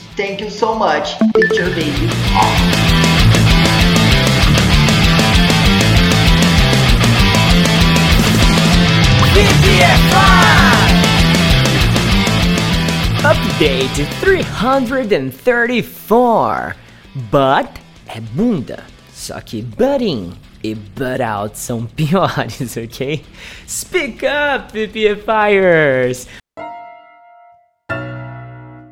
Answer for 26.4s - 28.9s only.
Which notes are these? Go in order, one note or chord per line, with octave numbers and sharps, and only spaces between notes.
E5 F5 A#5
B1 C#5 E5 F6 A6 E7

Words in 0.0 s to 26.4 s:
Thank you so much, teacher baby. Update 334. Butt é bunda, só que butting e butt out são piores, ok? Speak up, PPFires!